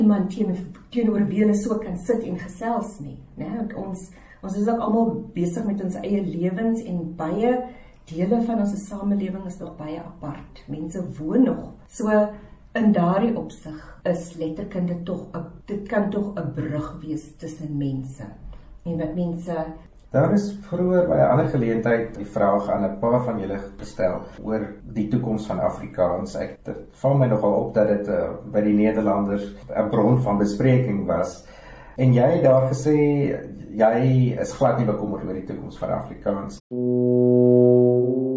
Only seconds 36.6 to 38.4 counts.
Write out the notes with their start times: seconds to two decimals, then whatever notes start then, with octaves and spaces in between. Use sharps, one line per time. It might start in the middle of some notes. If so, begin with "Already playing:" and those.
36.72 B2
38.03 C3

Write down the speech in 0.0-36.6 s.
iemand teenoor wie hulle so kan sit en gesels nie, né? Want ons ons is ook almal besig met ons eie lewens en baie dele van ons samelewing is nog baie apart. Mense woon nog. So in daardie opsig is letterkunde tog 'n dit kan tog 'n brug wees tussen mense. En wat mense Daar is vroeër by 'n ander geleentheid die vraag aan 'n paar van julle gestel oor die toekoms van Afrikaans. Ek dit val my nogal op dat dit uh, by die Nederlanders 'n bron van bespreking was. En jy het daar gesê jy is glad nie bekommerd oor die toekoms van Afrikaans